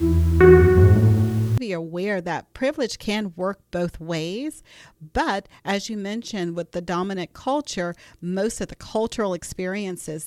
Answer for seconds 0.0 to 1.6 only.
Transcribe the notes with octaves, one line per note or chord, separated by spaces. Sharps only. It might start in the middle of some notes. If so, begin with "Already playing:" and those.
Already playing: E2 E4
E2 F#4
F#2
G#2
A2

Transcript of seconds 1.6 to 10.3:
be aware that privilege can work both ways. But as you mentioned, with the dominant culture, most of the cultural experiences